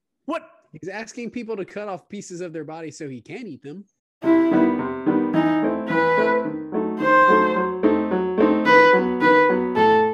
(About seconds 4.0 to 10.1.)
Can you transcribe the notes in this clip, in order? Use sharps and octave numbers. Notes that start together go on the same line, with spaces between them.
C3 E4
D#3 G3 B3
C3
D#3 G3 B3
E3 D#4
A3 C4 E4
E3 B4
A3 C4 E4
D#3
F#3 A3 D#4
D#3 C5
F#3 A3 D#4
F#3
A3 C4 D#4
F#3
A3 C4 D#4
D#3 B4
F#3
B3
D#3 B4
F#3 B3
A2 A4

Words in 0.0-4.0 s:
What? he's asking people to cut off pieces of their body so he can eat them.